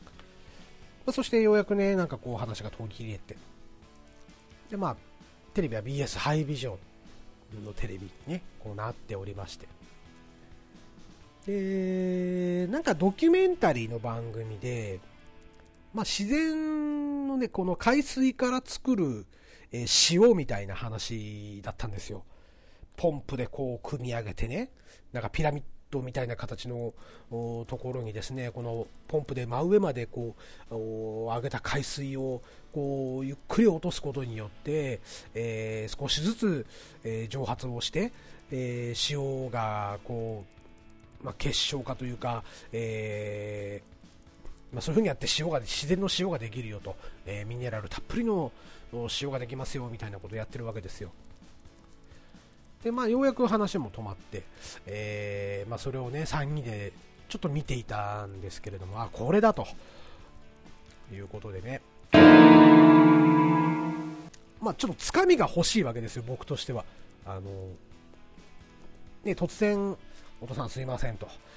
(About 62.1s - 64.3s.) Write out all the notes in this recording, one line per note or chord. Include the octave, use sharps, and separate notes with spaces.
D3 E3 F3 A#3 D#4 E4